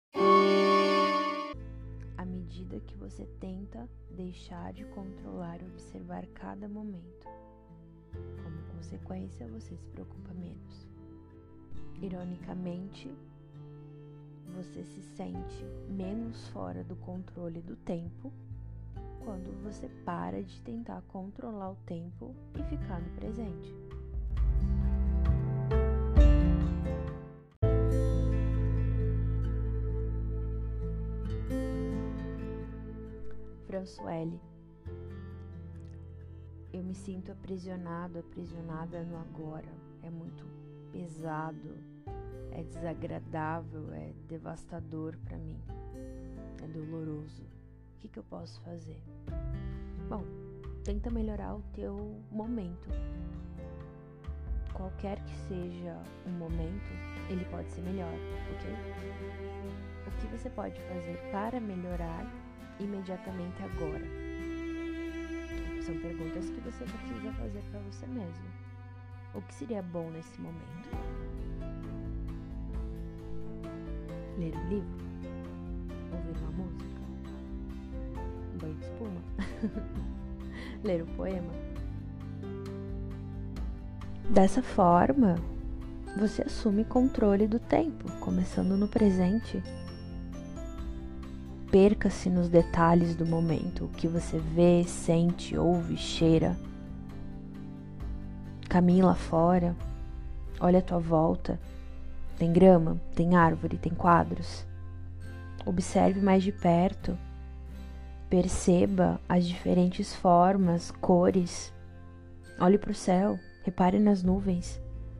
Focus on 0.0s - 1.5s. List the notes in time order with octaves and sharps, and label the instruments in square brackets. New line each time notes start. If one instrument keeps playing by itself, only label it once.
[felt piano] G3 F4 G4 [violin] D4 D#4 [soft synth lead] C#6